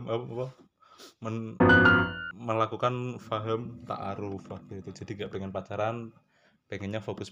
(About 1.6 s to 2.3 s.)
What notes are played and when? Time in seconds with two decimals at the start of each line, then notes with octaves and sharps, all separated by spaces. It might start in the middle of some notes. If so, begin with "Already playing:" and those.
Already playing: G#1 F#2 F3 B3
1.69 F#6
1.85 F6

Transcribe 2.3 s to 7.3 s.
melakukan paham ta'aruf waktu itu jadi nggak pengen pacaran pengennya fokus